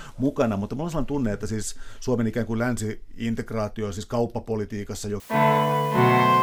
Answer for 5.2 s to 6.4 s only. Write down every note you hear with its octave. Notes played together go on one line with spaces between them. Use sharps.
D3 A3 B4
B2 F#3 A3 C5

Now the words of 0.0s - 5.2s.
mukana, mutta mulla on sellainen tunne, että siis Suomen ikään kuin länsi-integraatio, siis kauppapolitiikassa jo